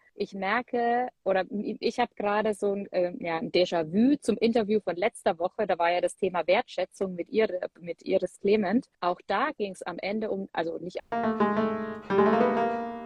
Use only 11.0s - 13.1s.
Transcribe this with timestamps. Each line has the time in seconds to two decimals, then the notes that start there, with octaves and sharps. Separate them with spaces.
11.12 A#3
11.23 A3
11.40 G#3
11.56 A3
12.10 G3
12.18 G#3
12.26 A3
12.33 A#3
12.40 B3
12.57 A#3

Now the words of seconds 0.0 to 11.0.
ich merke oder ich habe gerade so ein, äh, ja, ein Déjà-vu zum Interview von letzter Woche. Da war ja das Thema Wertschätzung mit, ihr, mit Iris Clement. Auch da ging es am Ende um, also nicht